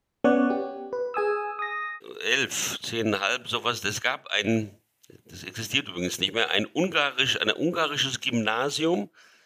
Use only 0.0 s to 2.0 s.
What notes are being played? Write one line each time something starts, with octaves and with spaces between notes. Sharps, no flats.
B3 C#4 C#5 D5 F#5
G4
B4
G#4 G#5 D#6 E6
D#6 A#6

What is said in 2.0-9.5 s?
elf, zehnhalb, sowas. Es gab ein, das existiert übrigens nicht mehr, ein ungarisch, ein ungarisches Gymnasium